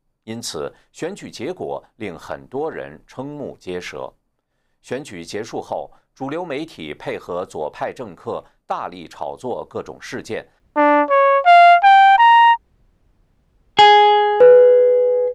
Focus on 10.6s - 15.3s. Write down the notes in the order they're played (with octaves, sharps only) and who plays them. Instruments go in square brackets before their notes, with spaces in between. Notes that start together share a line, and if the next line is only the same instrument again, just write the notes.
[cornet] D4
C#5
F5
G5
A#5
[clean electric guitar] G#4
[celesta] B4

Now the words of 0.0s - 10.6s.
因此，选举结果令很多人瞠目结舌。选举结束后，主流媒体配合左派政客大力炒作各种事件，